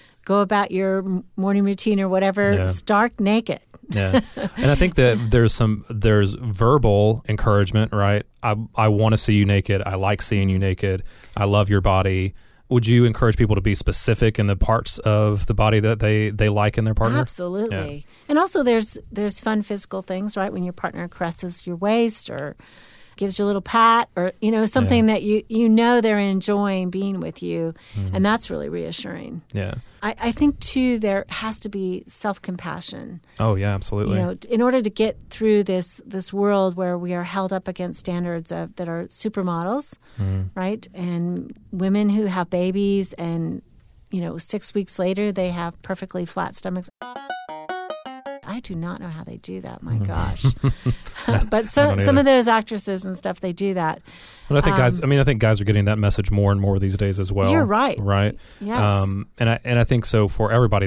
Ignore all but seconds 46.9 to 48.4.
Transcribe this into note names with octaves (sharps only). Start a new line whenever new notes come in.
B3
C#4
F#5
D#3
F#4
D#5
C4
C#4